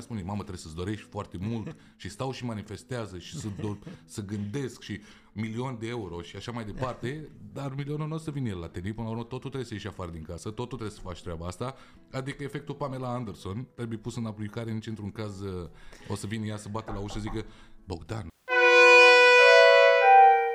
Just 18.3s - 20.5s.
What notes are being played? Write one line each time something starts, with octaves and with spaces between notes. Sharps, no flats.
F4 B4 F#5
C#5 E5
A#4 G5